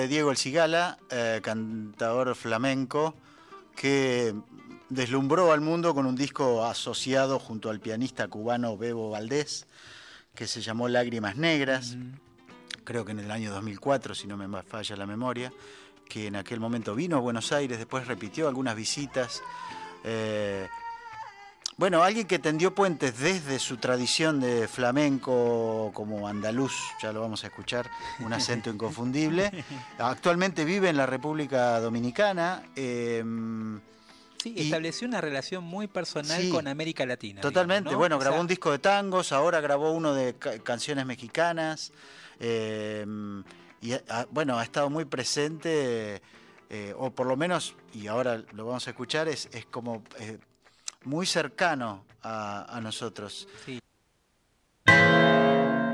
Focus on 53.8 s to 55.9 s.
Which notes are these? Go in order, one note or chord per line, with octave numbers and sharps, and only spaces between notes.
C#3 E3 A#3 C5 B6